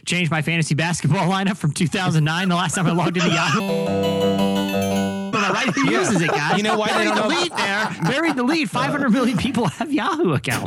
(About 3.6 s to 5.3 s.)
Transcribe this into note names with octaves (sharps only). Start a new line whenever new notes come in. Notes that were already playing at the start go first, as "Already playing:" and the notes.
Already playing: G3 A5
E3
G2
E3 B5
G2 B5
G3 B5
D4 B5
G2 A5
G5
G3 F#5